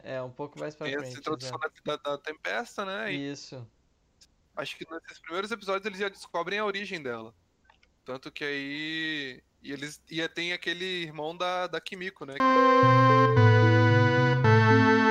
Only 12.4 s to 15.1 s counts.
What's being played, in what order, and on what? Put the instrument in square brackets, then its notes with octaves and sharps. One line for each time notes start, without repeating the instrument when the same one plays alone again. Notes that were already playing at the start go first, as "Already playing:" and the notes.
Already playing: [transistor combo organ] C4
[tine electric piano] B4
B2
A4
[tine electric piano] A2 [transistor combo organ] B3
[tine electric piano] E4
C3
C3
[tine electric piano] A2 [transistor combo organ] A3
[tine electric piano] C4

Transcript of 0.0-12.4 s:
É um pouco mais pra Tem frente. essa introdução da, da, da Tempesta, né? E Isso. acho que nesses primeiros episódios eles já descobrem a origem dela. Tanto que aí. E eles e tem aquele irmão da, da Kimiko, né?